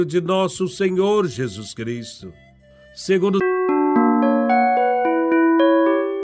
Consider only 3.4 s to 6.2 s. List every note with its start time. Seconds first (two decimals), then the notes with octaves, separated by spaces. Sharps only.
3.41 F#4
3.69 D4
3.96 A#3
4.22 C#5
4.50 F#5
4.77 B4
5.05 E4
5.32 E4
5.59 C#5
5.86 G4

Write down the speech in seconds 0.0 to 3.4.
de Nosso Senhor Jesus Cristo, segundo